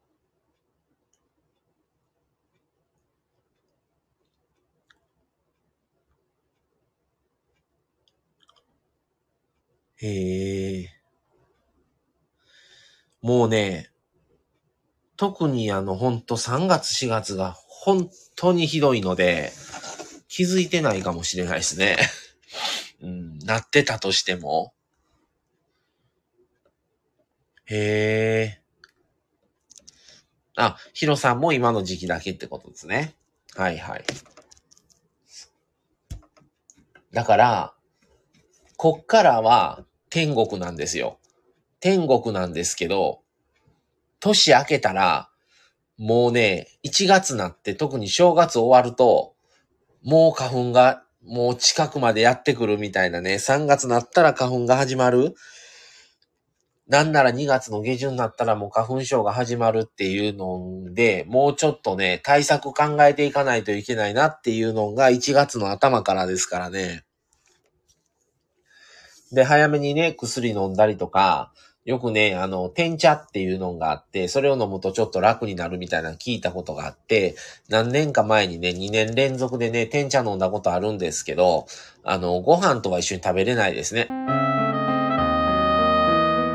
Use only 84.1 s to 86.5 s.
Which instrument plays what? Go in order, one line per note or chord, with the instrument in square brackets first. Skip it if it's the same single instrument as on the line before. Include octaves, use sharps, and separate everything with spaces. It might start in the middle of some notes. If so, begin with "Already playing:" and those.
Already playing: [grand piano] C4
[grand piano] C#3 [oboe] E5
[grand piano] A3
[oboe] D#5
[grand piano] C4
[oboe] E5
[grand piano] D#2 [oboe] D#5
[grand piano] F#3
A#3
E3
B3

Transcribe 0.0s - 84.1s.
へえ。もうね、特にあの、ほんと3月4月が本当にひどいので、気づいてないかもしれないですね。うん、なってたとしても。へえ。あ、ヒロさんも今の時期だけってことですね。はいはい。だから、こっからは天国なんですよ。天国なんですけど、年明けたら、もうね、1月なって特に正月終わると、もう花粉がもう近くまでやってくるみたいなね、3月なったら花粉が始まる。なんなら2月の下旬になったらもう花粉症が始まるっていうので、もうちょっとね、対策考えていかないといけないなっていうのが1月の頭からですからね。で、早めにね、薬飲んだりとか、よくね、あの、天茶っていうのがあって、それを飲むとちょっと楽になるみたいな聞いたことがあって、何年か前にね、2年連続でね、天茶飲んだことあるんですけど、あの、ご飯とは一緒に食べれないですね。